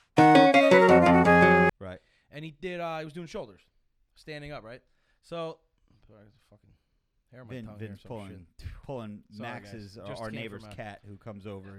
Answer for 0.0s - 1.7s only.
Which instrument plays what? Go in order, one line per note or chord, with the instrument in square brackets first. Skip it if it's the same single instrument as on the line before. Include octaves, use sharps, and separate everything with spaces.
[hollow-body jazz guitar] D#3 [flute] F#5
[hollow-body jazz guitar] C#4
[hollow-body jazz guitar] C#4 [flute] F5
[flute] D#5
[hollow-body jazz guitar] F#3 [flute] B4
[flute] A#4
[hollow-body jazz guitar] F2 [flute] F#4
[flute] F4
[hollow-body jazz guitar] F2
[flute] F#4
[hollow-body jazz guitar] F2 [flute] G#4
[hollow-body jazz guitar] F#3